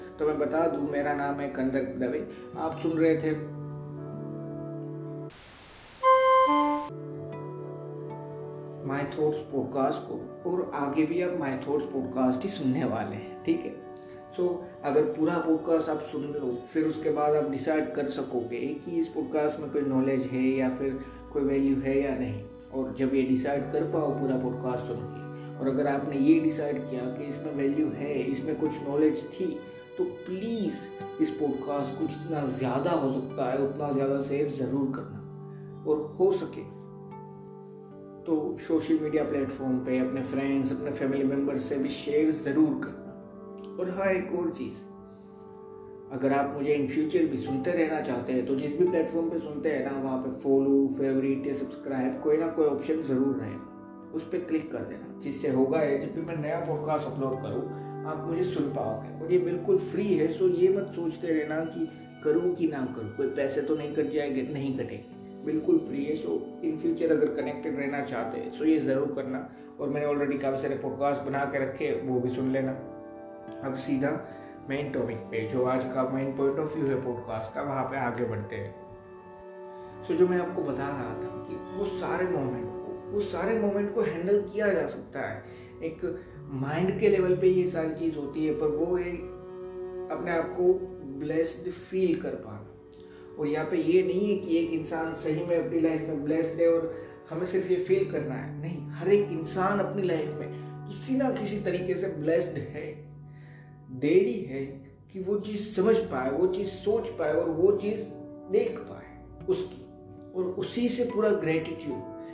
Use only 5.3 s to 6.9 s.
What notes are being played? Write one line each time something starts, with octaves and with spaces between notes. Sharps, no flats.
C5 C6
D4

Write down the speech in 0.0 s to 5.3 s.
तो मैं बता दूँ मेरा नाम है कंदर दवे। आप सुन रहे थे